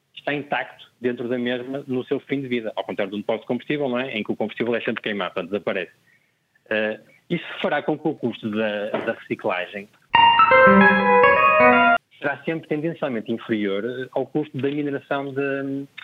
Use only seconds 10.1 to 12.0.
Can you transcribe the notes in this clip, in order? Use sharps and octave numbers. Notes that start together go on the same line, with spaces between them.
A#5
E6
C5
G3
G#5
B4
C#5
D#5
B3
F5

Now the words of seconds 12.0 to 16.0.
será sempre tendencialmente inferior eh, ao custo da mineração de,